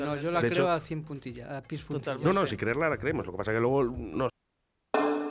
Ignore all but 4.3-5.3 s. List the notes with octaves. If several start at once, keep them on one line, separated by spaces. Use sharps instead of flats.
D3